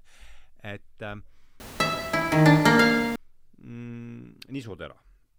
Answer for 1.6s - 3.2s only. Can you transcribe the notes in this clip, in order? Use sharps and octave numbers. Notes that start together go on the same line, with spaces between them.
E5
E4
D#3
D4
A#3
F5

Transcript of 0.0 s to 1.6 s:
Et äh,